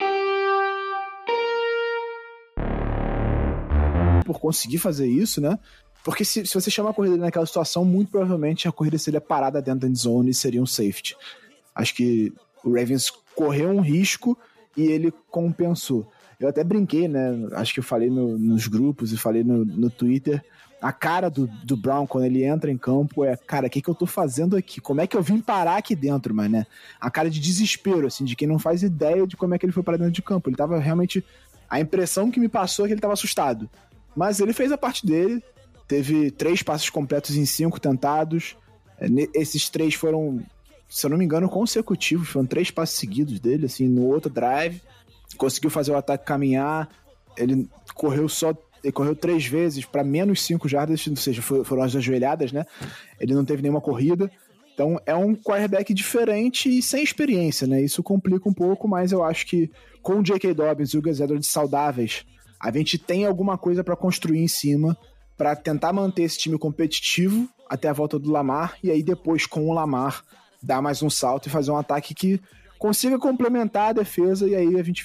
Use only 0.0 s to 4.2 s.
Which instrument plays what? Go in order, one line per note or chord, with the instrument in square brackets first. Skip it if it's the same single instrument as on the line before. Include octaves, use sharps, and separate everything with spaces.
[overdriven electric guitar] G4
A#4
[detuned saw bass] D1
D2
F2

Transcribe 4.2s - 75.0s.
por conseguir fazer isso, né? Porque se, se você chama a corrida naquela situação, muito provavelmente a corrida seria parada dentro da endzone e seria um safety. Acho que o Ravens correu um risco e ele compensou. Eu até brinquei, né? Acho que eu falei no, nos grupos e falei no, no Twitter. A cara do, do Brown quando ele entra em campo é, cara, o que, que eu tô fazendo aqui? Como é que eu vim parar aqui dentro, mas né? A cara de desespero, assim, de quem não faz ideia de como é que ele foi para dentro de campo. Ele tava realmente. A impressão que me passou é que ele tava assustado. Mas ele fez a parte dele, Teve três passes completos em cinco tentados. É, esses três foram, se eu não me engano, consecutivos. Foram três passes seguidos dele, assim, no outro drive. Conseguiu fazer o ataque caminhar. Ele correu só. Ele correu três vezes para menos cinco jardas, ou seja, foram as ajoelhadas, né? Ele não teve nenhuma corrida. Então é um quarterback diferente e sem experiência, né? Isso complica um pouco, mas eu acho que com o J.K. Dobbins e o Gus Edwards saudáveis, a gente tem alguma coisa para construir em cima para tentar manter esse time competitivo até a volta do Lamar e aí depois com o Lamar dar mais um salto e fazer um ataque que consiga complementar a defesa e aí a gente